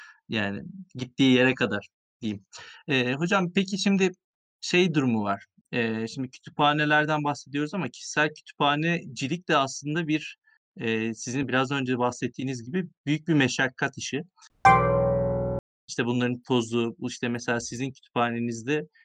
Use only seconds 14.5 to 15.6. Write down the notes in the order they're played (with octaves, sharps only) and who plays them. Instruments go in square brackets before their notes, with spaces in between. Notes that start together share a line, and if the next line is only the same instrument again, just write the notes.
[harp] E1 B1 B4 [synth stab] G5 C6 D6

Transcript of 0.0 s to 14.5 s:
Yani gittiği yere kadar diyeyim. E, hocam peki şimdi şey durumu var. E, şimdi kütüphanelerden bahsediyoruz ama kişisel kütüphanecilik de aslında bir e, sizin biraz önce bahsettiğiniz gibi büyük bir meşakkat işi.